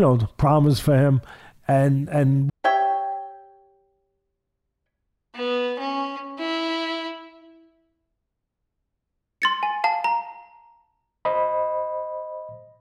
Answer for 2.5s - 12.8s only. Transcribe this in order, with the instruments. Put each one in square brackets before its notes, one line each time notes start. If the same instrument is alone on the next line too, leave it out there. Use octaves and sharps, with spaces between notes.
[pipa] G4 C#5 E5 G5
[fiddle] B3
C#4
E4
[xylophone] C6 A6 C#7
G#5
F5 A5
A#5
[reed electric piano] C5 D#5 B5